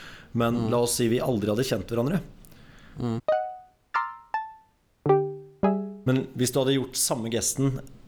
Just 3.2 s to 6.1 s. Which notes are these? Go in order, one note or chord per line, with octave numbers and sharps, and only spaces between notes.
D#5 F#5
A#5 C6 D6 E6 F6 A6
A5
D3 G4
G3 G#4 E5